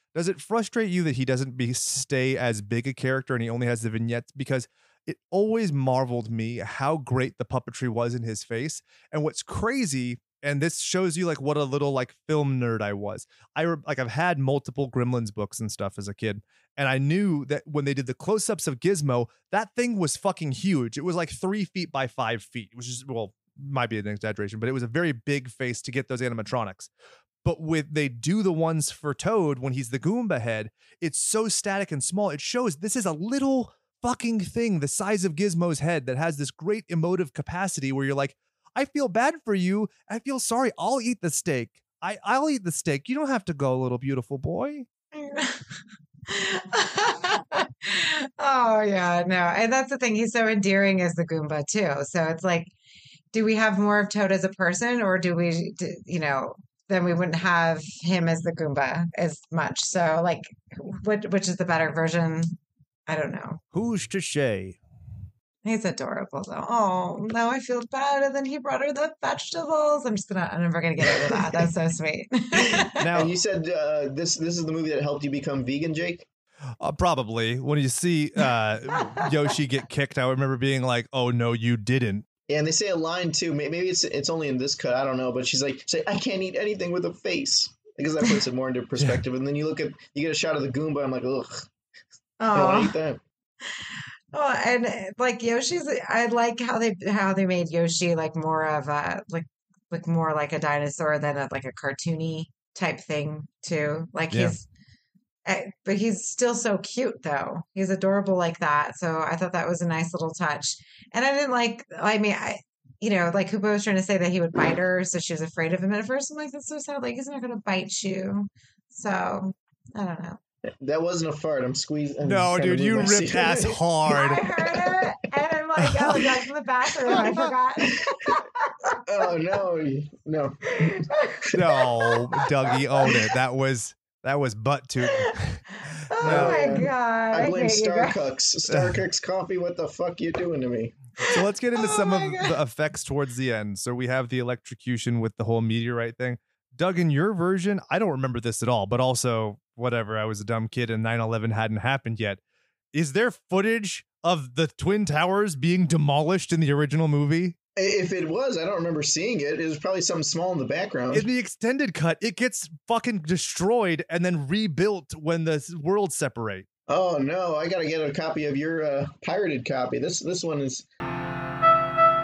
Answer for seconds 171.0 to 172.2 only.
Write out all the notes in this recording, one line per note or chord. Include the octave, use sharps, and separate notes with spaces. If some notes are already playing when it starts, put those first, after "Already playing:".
Already playing: D2 C3 F3 A3
E5
E5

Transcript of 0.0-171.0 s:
does it frustrate you that he doesn't be stay as big a character and he only has the vignettes? Because it always marveled me how great the puppetry was in his face. And what's crazy, and this shows you like what a little like film nerd I was. I re- like I've had multiple Gremlins books and stuff as a kid, and I knew that when they did the close-ups of Gizmo, that thing was fucking huge. It was like three feet by five feet, which is well, might be an exaggeration, but it was a very big face to get those animatronics. But with they do the ones for Toad when he's the Goomba head, it's so static and small. It shows this is a little fucking thing the size of Gizmo's head that has this great emotive capacity where you're like, I feel bad for you. I feel sorry. I'll eat the steak. I, I'll eat the steak. You don't have to go, little beautiful boy. oh yeah, no, and that's the thing. He's so endearing as the Goomba too. So it's like, do we have more of Toad as a person, or do we, do, you know, then we wouldn't have him as the Goomba as much. So like, which which is the better version? I don't know. Who's to say? He's adorable though. Oh, now I feel bad. And then he brought her the vegetables. I'm just gonna. I'm never gonna get over that. That's so sweet. Now, And you said uh, this this is the movie that helped you become vegan, Jake? uh, probably when you see uh, Yoshi get kicked, I remember being like, "Oh no, you didn't." Yeah, and they say a line too. Maybe it's it's only in this cut. I don't know, but she's like, "Say I can't eat anything with a face," because that puts it more into perspective. And then you look at you get a shot of the Goomba. I'm like, ugh, I don't oh, eat that. Oh, and uh, like Yoshi's. I like how they how they made Yoshi like more of a like like more like a dinosaur than a, like a cartoony type thing too. Like Yeah. he's. eh, But he's still so cute, though. He's adorable like that. So I thought that was a nice little touch. And I didn't like. I mean, I, you know, like Hoopa was trying to say that he would bite her, so she was afraid of him at first. I'm like, that's so sad. Like he's not going to bite you. So I don't know. That wasn't a fart. I'm squeezing. I'm No, dude, you my ripped seat. ass I hard. heard it, and I'm like, oh, that's in the bathroom. I forgot. oh no, no. No, Dougie, own it. That was that was butt tooting. Oh No. my god! I blame hate you guys. Starcucks. Starcucks coffee. What the fuck you doing to me? So let's get into Oh some of God. the effects towards the end. So we have the electrocution with the whole meteorite thing. Doug, in your version, I don't remember this at all, but also, whatever, I was a dumb kid and 9 11 hadn't happened yet. Is there footage of the Twin Towers being demolished in the original movie? If it was, I don't remember seeing it. It was probably something small in the background. In the extended cut, it gets fucking destroyed and then rebuilt when the worlds separate. oh no, I gotta get a copy of your uh, pirated copy. This this one is.